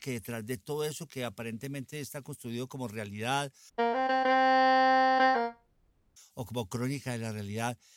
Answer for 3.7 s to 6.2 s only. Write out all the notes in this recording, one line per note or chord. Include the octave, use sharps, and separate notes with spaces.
A#3
C4
C4
C4
C4
A#3